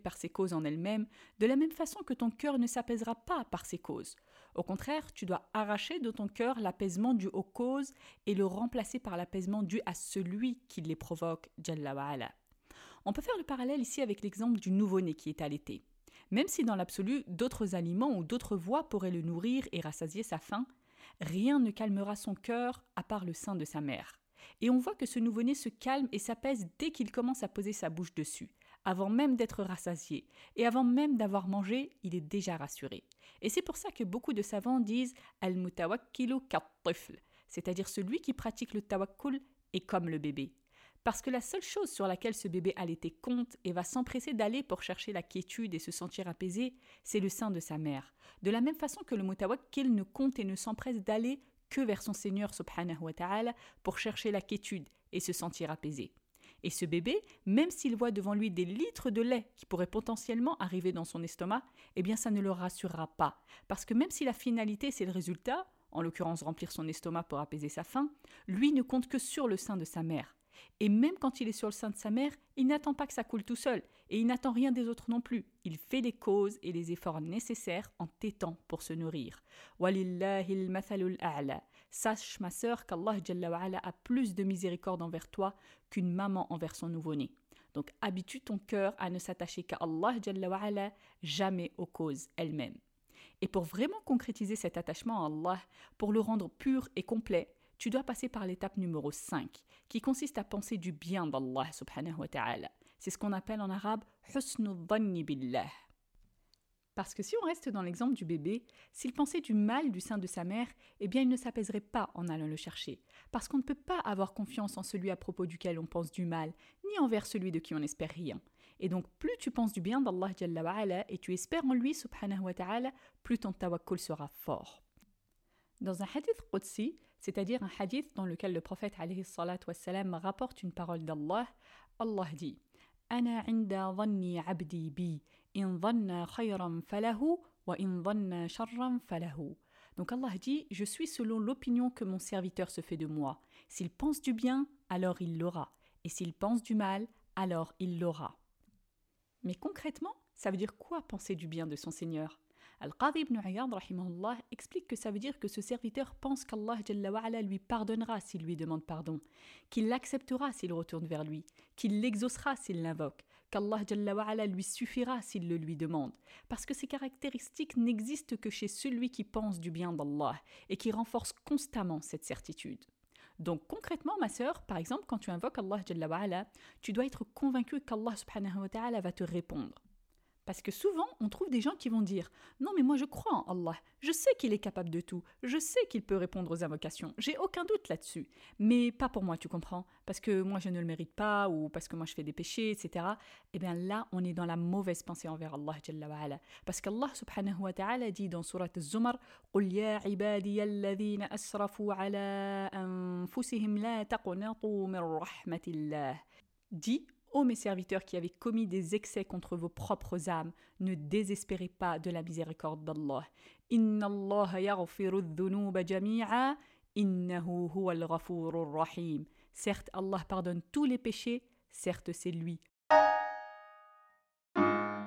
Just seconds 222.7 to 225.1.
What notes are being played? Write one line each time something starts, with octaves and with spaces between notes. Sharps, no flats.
D#5 F#5 G#5 A#5
G#2 F4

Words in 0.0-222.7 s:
par ces causes en elles-mêmes, de la même façon que ton cœur ne s'apaisera pas par ces causes. Au contraire, tu dois arracher de ton cœur l'apaisement dû aux causes et le remplacer par l'apaisement dû à celui qui les provoque, Jalla On peut faire le parallèle ici avec l'exemple du nouveau-né qui est allaité. Même si dans l'absolu, d'autres aliments ou d'autres voies pourraient le nourrir et rassasier sa faim, rien ne calmera son cœur à part le sein de sa mère. Et on voit que ce nouveau-né se calme et s'apaise dès qu'il commence à poser sa bouche dessus, avant même d'être rassasié, et avant même d'avoir mangé, il est déjà rassuré. Et c'est pour ça que beaucoup de savants disent al-mutawakkilu c'est-à-dire celui qui pratique le tawakkul est comme le bébé. Parce que la seule chose sur laquelle ce bébé allaité compte et va s'empresser d'aller pour chercher la quiétude et se sentir apaisé, c'est le sein de sa mère. De la même façon que le mutawakkil ne compte et ne s'empresse d'aller que vers son Seigneur subhanahu wa pour chercher la quiétude et se sentir apaisé. Et ce bébé, même s'il voit devant lui des litres de lait qui pourraient potentiellement arriver dans son estomac, eh bien ça ne le rassurera pas. Parce que même si la finalité c'est le résultat, en l'occurrence remplir son estomac pour apaiser sa faim, lui ne compte que sur le sein de sa mère. Et même quand il est sur le sein de sa mère, il n'attend pas que ça coule tout seul, et il n'attend rien des autres non plus. Il fait les causes et les efforts nécessaires en tétant pour se nourrir. Sache, ma sœur, qu'Allah a plus de miséricorde envers toi qu'une maman envers son nouveau-né. Donc habitue ton cœur à ne s'attacher qu'à Allah jamais aux causes elles-mêmes. Et pour vraiment concrétiser cet attachement à Allah, pour le rendre pur et complet, tu dois passer par l'étape numéro 5, qui consiste à penser du bien d'Allah subhanahu wa ta'ala. C'est ce qu'on appelle en arabe dhanni billah. Parce que si on reste dans l'exemple du bébé, s'il pensait du mal du sein de sa mère, eh bien il ne s'apaiserait pas en allant le chercher. Parce qu'on ne peut pas avoir confiance en celui à propos duquel on pense du mal, ni envers celui de qui on n'espère rien. Et donc plus tu penses du bien d'Allah et tu espères en lui subhanahu wa ta'ala, plus ton tawakkul sera fort. Dans un hadith Qudsi, c'est-à-dire un hadith dans lequel le prophète wassalam, rapporte une parole d'Allah, Allah dit Ana inda dhanni abdi bi, in dhanna khayran falahu, wa in dhanna sharran falahu. Donc Allah dit Je suis selon l'opinion que mon serviteur se fait de moi. S'il pense du bien, alors il l'aura. Et s'il pense du mal, alors il l'aura. Mais concrètement, ça veut dire quoi penser du bien de son Seigneur? Al-Qadi ibn Ayyad explique que ça veut dire que ce serviteur pense qu'Allah lui pardonnera s'il lui demande pardon, qu'il l'acceptera s'il retourne vers lui, qu'il l'exaucera s'il l'invoque, qu'Allah lui suffira s'il le lui demande, parce que ces caractéristiques n'existent que chez celui qui pense du bien d'Allah et qui renforce constamment cette certitude. Donc concrètement, ma sœur, par exemple, quand tu invoques Allah, tu dois être convaincu qu'Allah va te répondre. Parce que souvent, on trouve des gens qui vont dire Non, mais moi je crois en Allah, je sais qu'il est capable de tout, je sais qu'il peut répondre aux invocations, j'ai aucun doute là-dessus. Mais pas pour moi, tu comprends Parce que moi je ne le mérite pas, ou parce que moi je fais des péchés, etc. Eh bien là, on est dans la mauvaise pensée envers Allah. Parce qu'Allah subhanahu wa ta'ala dit dans Surat Az-Zumar قُلْ يَا عِبَادِيَ الَّذِينَ أَسْرَفُوا عَلَىٰ أَنفُسِهِمْ لَا تَقْنَطُوا مِنْ رَحْمَةِ اللَّهِ Dis Ô mes serviteurs qui avez commis des excès contre vos propres âmes, ne désespérez pas de la miséricorde d'Allah. Inna Allah jami'a, innahu rahim. Certes, Allah pardonne tous les péchés, certes c'est lui,